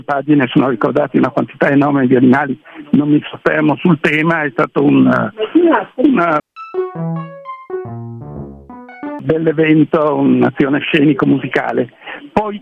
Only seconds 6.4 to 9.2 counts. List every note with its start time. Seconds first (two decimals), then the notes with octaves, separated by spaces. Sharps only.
6.56 E6
6.74 F#4
6.95 E3
7.16 C#5
7.45 C6
7.70 F#4
7.85 A#2
8.21 D2
8.35 C#2
8.70 B3
8.89 F#5
9.03 D4